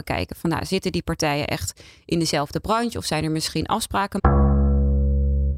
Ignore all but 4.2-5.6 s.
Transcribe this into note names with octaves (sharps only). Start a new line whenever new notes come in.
C#2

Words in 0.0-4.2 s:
kijken van nou, zitten die partijen echt in dezelfde branche of zijn er misschien afspraken